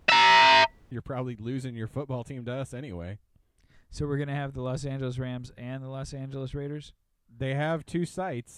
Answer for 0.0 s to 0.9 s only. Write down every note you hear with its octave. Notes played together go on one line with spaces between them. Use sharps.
E5 A#5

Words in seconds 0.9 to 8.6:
You're probably losing your football team to us anyway. So we're gonna have the Los Angeles Rams and the Los Angeles Raiders, They have two sites.